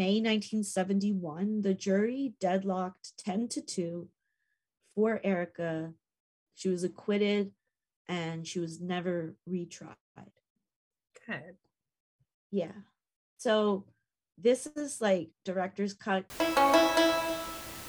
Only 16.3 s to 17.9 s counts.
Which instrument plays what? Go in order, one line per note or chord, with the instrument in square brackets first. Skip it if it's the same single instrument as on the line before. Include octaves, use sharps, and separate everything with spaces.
[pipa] E4
C#4
E4
E4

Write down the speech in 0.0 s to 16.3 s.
May 1971, the jury deadlocked 10 to 2 for Erica. She was acquitted and she was never retried. Good. Yeah. So this is like director's cut